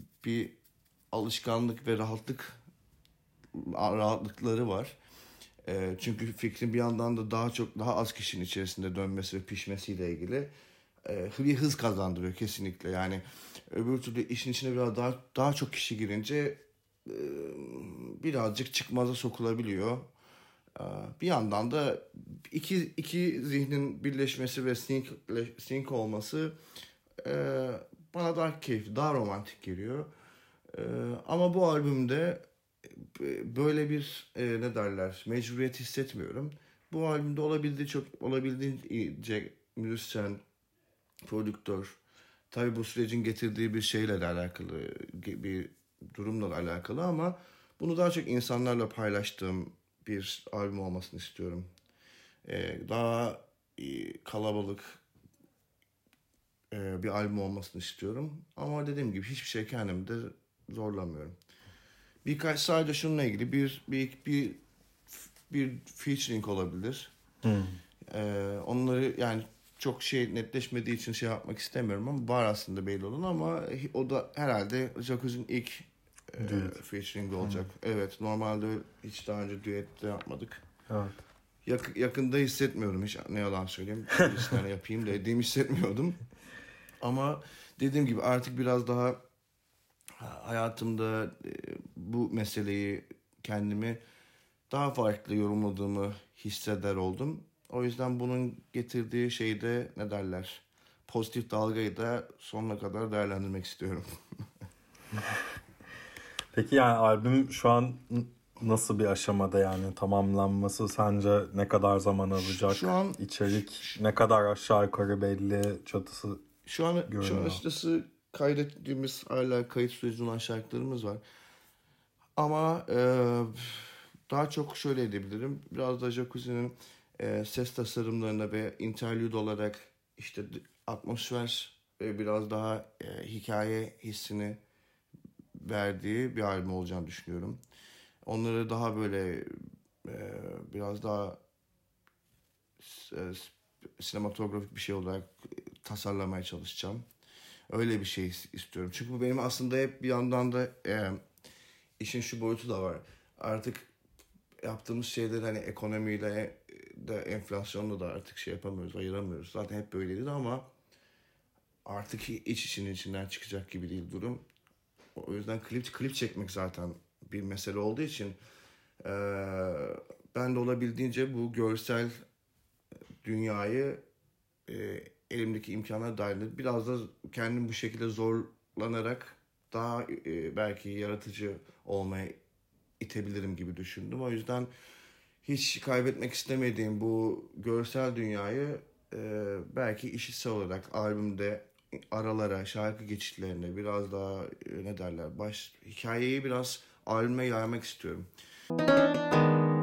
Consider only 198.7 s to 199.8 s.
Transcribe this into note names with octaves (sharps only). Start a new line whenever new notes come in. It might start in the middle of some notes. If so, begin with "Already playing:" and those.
Already playing: E3 B3
D#4
C#4
D4
D4
D#3 G#3 B3